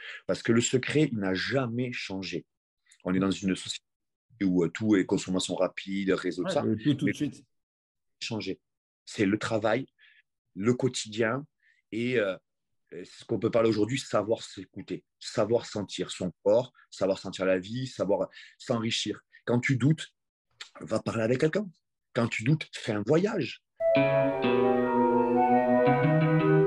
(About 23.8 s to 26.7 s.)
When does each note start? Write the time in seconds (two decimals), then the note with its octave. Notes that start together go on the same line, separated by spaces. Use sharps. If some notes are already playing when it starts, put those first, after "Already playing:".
Already playing: E5
23.91 C#5
23.96 C#3
24.09 A#4
24.27 G4
24.44 B2 G5
24.62 D#5
24.80 A#4
24.97 F4
25.15 A5
25.33 F#5
25.51 D#5
25.69 B4
25.86 C#3 F#5
26.04 D#3 D#5
26.21 D#3 B4
26.40 D#3 G4